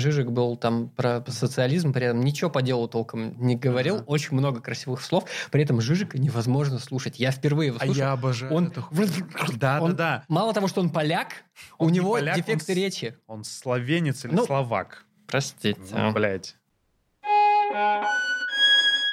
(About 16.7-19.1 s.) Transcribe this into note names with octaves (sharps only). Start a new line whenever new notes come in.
G#4
G#3
F#6
G#6